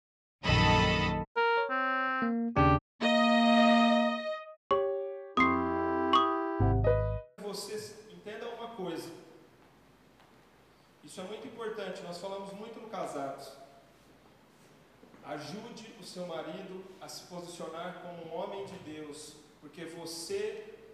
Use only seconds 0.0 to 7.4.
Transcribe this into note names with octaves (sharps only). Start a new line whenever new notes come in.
A#1 F#2 D#3 A4 D#5 B5
A#4
C#5
C4
A#3
D#2 C#3 D4 G4
A#3 D#5
G4 C#5 C#6
F2 E4 G4 C6 C#6 D#6 C7
C#6 D#6
G#1 C3 F#5
B4 D#5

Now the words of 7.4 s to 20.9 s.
vocês entendam uma coisa. Isso é muito importante, nós falamos muito no casados. Ajude o seu marido a se posicionar como um homem de Deus, porque você